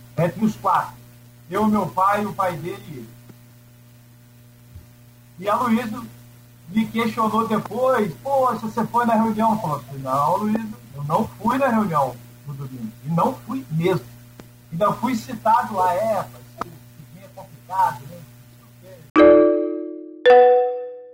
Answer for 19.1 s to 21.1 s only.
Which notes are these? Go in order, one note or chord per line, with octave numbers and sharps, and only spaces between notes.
D#4 F4 A4 D5
B4 F#5